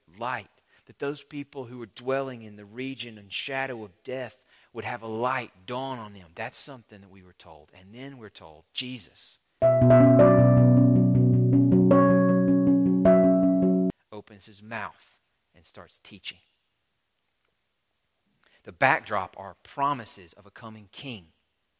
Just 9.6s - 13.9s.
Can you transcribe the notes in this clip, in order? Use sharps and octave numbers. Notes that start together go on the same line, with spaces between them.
B2 E5
B2
E5
C#4
F#3 D5
B2
B2
C#4
F#3
B2
B2
C#4
F#3
C#4 C#5
F#3
F#3
C#4
C#4
F#3
F#3 E5
C#4
C#4
F#3